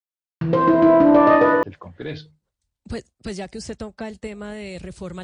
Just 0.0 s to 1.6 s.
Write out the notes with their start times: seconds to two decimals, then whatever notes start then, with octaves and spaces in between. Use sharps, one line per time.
0.41 E3
0.53 C5
0.68 E4
0.82 E4
1.00 D4
1.14 D5
1.27 D#5
1.41 B4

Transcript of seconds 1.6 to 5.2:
del Congreso. Pues, pues ya que usted toca el tema de reforma